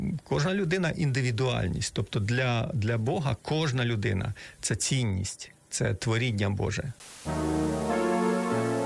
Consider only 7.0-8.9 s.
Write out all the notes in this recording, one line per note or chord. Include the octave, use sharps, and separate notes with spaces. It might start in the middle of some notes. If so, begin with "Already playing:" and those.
D#2 D#3 F#3 A3 D#4
F#3 A#3 F4 A4 C#5
A#2 F3 A3 C#4 A4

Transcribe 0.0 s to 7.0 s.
кожна людина індивідуальність. Тобто для, для Бога кожна людина це цінність. Це творіння Боже.